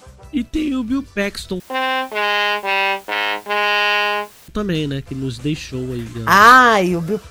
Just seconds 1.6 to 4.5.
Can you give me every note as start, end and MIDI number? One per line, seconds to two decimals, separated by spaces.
1.71 2.02 60
2.12 2.55 56
2.64 2.93 55
3.08 3.33 44
3.48 4.20 56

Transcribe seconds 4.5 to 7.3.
também, né? Que nos deixou aí. né? Ah, e o Bill